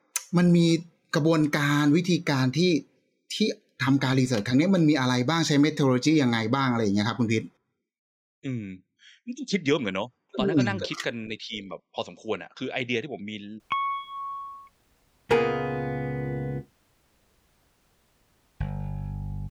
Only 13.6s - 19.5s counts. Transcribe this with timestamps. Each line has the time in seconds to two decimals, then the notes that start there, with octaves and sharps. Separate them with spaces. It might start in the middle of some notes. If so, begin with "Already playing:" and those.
13.72 C#6
15.31 C#2 A#2 A#3 B3 G#4 A#4
18.60 G1